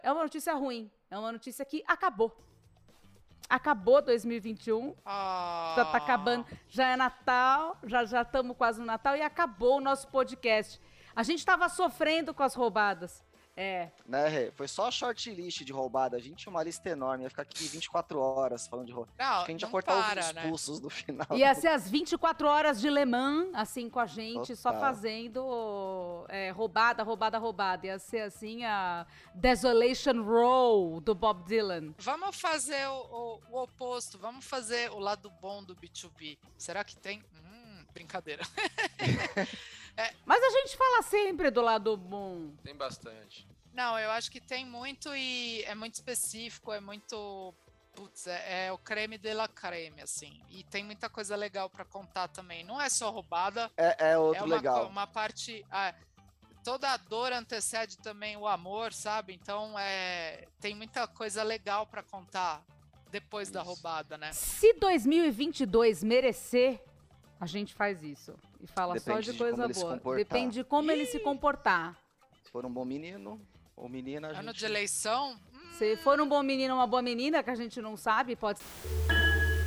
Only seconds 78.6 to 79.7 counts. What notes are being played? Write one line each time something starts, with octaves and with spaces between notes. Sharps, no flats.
D#2 F#4 A4
G#6 F#7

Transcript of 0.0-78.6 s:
É uma notícia ruim. É uma notícia que acabou. Acabou 2021. Ah. Já tá acabando. Já é Natal. Já já estamos quase no Natal e acabou o nosso podcast. A gente estava sofrendo com as roubadas. É. Né, Foi só shortlist de roubada. A gente tinha uma lista enorme. Ia ficar aqui 24 horas falando de roubada. Não, a gente ia cortar para, os né? pulsos no final. Ia ser as 24 horas de Le Mans, assim, com a gente, Total. só fazendo é, roubada, roubada, roubada. Ia ser assim a Desolation Row do Bob Dylan. Vamos fazer o, o, o oposto. Vamos fazer o lado bom do B2B. Será que tem? Hum, brincadeira. É. Mas a gente fala sempre do lado bom. Tem bastante. Não, eu acho que tem muito e é muito específico, é muito. Putz, é, é o creme de la creme, assim. E tem muita coisa legal para contar também. Não é só roubada. É, é outro é uma, legal. Uma parte. Ah, toda a dor antecede também o amor, sabe? Então é, tem muita coisa legal para contar depois Isso. da roubada, né? Se 2022 merecer a gente faz isso. E fala Depende só de coisa de boa. Depende de como Ih! ele se comportar. Se for um bom menino ou menina, a ano gente... de eleição? Se for um bom menino ou uma boa menina, que a gente não sabe, pode